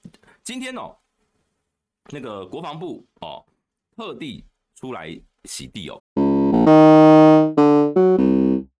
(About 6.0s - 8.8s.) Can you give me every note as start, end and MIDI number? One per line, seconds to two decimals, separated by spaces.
6.16 6.49 37
6.52 6.65 34
6.66 7.49 51
7.57 7.89 50
7.96 8.14 54
8.18 8.55 36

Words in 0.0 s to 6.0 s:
今天哦，那个国防部哦，特地出来洗地哦。